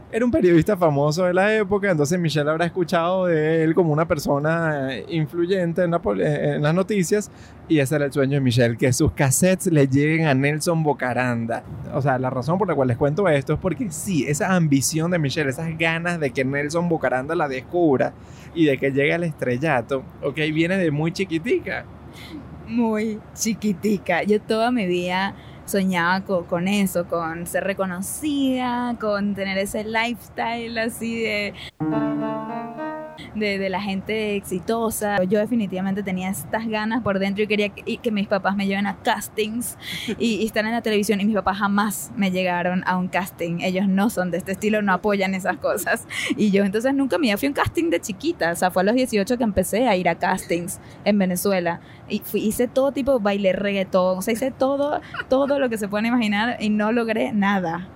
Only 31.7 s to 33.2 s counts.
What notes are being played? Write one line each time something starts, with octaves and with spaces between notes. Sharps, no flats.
D#3
D3 A3
A3
A#3
D#4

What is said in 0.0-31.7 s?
era un periodista famoso de la época, entonces Michelle habrá escuchado de él como una persona influyente en, la pol- en las noticias y ese era el sueño de Michelle, que sus cassettes le lleguen a Nelson Bocaranda. O sea, la razón por la cual les cuento esto es porque sí, esa ambición de Michelle, esas ganas de que Nelson Bocaranda la descubra y de que llegue al estrellato, ok, viene de muy chiquitica. Muy chiquitica. Yo toda mi vida soñaba co- con, eso, con ser reconocida, con tener ese lifestyle así de,